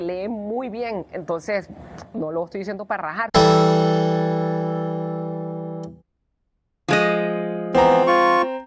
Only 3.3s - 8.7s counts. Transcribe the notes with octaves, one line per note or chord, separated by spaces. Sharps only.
E3 G3 A4 E5
F3 G#3 D#5
E3 B3 C4 A#5
F4 C#6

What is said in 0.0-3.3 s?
lee muy bien, entonces no lo estoy diciendo para rajar,